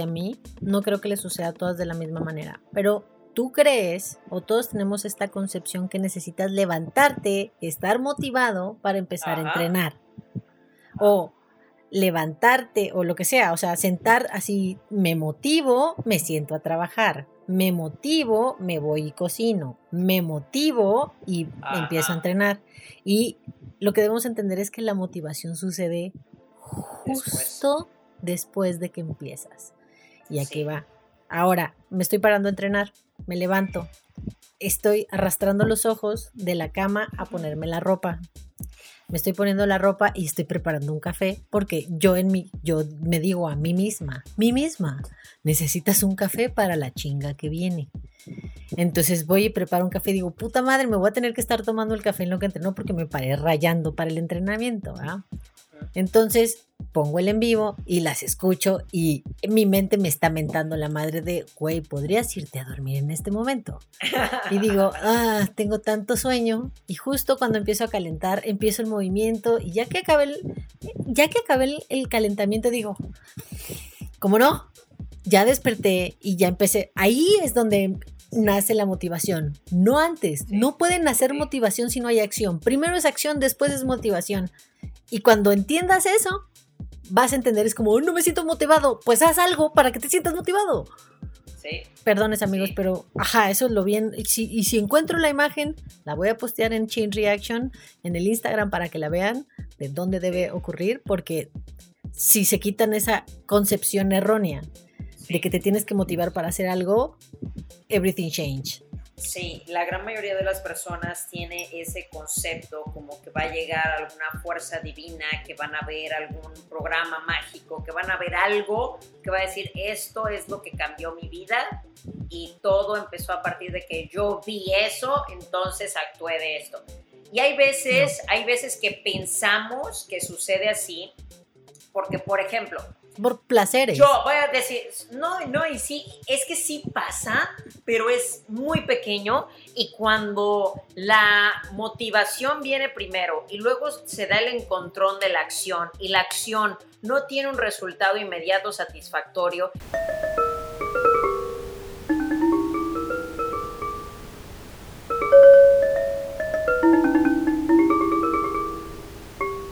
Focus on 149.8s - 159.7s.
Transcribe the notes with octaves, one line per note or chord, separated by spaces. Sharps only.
E5
D#5
D#5
A#4
G#4
B4
A#4
G#4
G4
D#4
C#4
D#4
E4
G4
G#4
A#4
B4
A#4
G#4
G#4
A#4
G#4
C#5
C#5
C#5
D#5
E5
D#5
D#5
B4
E4
D#4
C#4
D#4
C#4
D#4
E4
G4
G#4
G4
G#4
A#4
G#4
G4
G#4
G4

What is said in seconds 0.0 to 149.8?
a mí. No creo que les suceda a todas de la misma manera, pero tú crees o todos tenemos esta concepción que necesitas levantarte, estar motivado para empezar a entrenar. O levantarte o lo que sea, o sea, sentar así, me motivo, me siento a trabajar. Me motivo, me voy y cocino. Me motivo y empiezo a entrenar. Y lo que debemos entender es que la motivación sucede justo después, de que empiezas. Y aquí va. Ahora, me estoy parando a entrenar, me levanto, estoy arrastrando los ojos de la cama a ponerme la ropa. Me estoy poniendo la ropa y estoy preparando un café porque yo en mi yo me digo a mí misma, mí misma, necesitas un café para la chinga que viene. Entonces voy y preparo un café y digo, puta madre, me voy a tener que estar tomando el café en lo que entreno porque me paré rayando para el entrenamiento. Entonces pongo el en vivo y las escucho y mi mente me está mentando la madre de, güey, ¿podrías irte a dormir en este momento? Y digo, ah, tengo tanto sueño y justo cuando empiezo a calentar, empiezo el movimiento y ya que acabé el, ya que acabé el, el calentamiento digo, ¿cómo no? Ya desperté y ya empecé. Ahí es donde nace la motivación, no antes. No puede nacer motivación si no hay acción. Primero es acción, después es motivación. Y cuando entiendas eso, vas a entender, es como, no me siento motivado, pues haz algo para que te sientas motivado. Sí. Perdones amigos, pero ajá, eso es lo bien. Y si, y si encuentro la imagen, la voy a postear en Chain Reaction, en el Instagram para que la vean de dónde debe ocurrir, porque si se quitan esa concepción errónea de que te tienes que motivar para hacer algo, everything change. Sí, la gran mayoría de las personas tiene ese concepto como que va a llegar alguna fuerza divina, que van a ver algún programa mágico, que van a ver algo que va a decir esto es lo que cambió mi vida y todo empezó a partir de que yo vi eso, entonces actué de esto. Y hay veces, hay veces que pensamos que sucede así, porque por ejemplo, por placeres. Yo voy a decir, no, no, y sí, es que sí pasa, pero es muy pequeño y cuando la motivación viene primero y luego se da el encontrón de la acción y la acción no tiene un resultado inmediato satisfactorio,